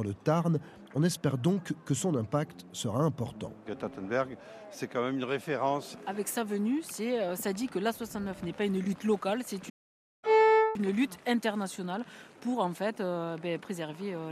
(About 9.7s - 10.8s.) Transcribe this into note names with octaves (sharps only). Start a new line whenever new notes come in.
A4